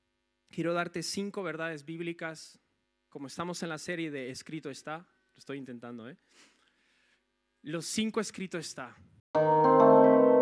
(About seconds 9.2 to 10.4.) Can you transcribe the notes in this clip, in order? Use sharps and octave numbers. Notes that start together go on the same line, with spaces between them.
D#3
C4
A3
B4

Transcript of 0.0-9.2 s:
Quiero darte cinco verdades bíblicas. Como estamos en la serie de Escrito está, lo estoy intentando, ¿eh? Los cinco escritos está